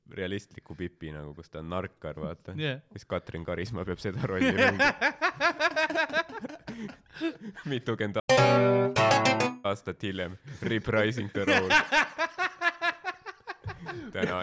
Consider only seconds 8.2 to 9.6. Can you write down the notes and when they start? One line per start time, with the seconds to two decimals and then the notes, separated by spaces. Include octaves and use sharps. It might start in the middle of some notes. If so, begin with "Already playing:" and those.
8.29 C4
8.37 B2 G3 B3 C#4
8.96 A2 F#3 A3
9.11 C#4
9.25 C4
9.40 B3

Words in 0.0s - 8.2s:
realistliku pipi nagu, kus ta on narkar, vaata Jah. siis Katrin Karisma peab seda rolli mängima. mitukümmend